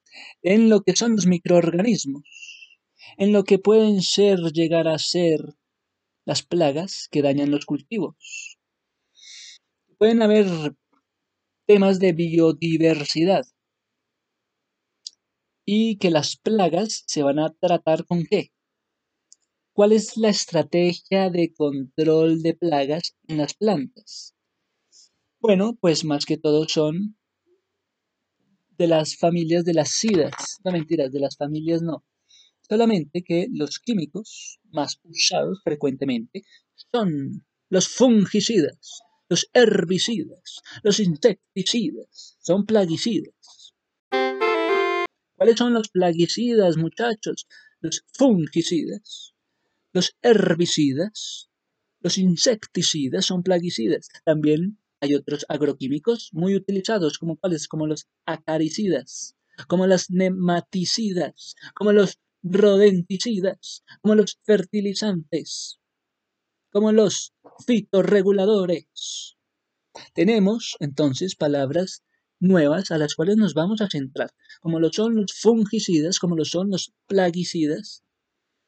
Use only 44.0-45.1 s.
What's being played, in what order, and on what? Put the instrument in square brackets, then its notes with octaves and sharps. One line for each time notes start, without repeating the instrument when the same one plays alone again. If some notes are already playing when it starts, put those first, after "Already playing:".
[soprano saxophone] C4 [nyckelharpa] G4
[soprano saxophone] F4 [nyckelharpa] A4
[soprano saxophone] E4
[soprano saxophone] F4 [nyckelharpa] G4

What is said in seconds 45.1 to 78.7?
¿Cuáles son los plaguicidas, muchachos? Los fungicidas, los herbicidas, los insecticidas son plaguicidas. También hay otros agroquímicos muy utilizados, como cuáles, como los acaricidas, como las nematicidas, como los rodenticidas, como los fertilizantes, como los fitorreguladores. Tenemos entonces palabras nuevas a las cuales nos vamos a centrar, como lo son los fungicidas, como lo son los plaguicidas.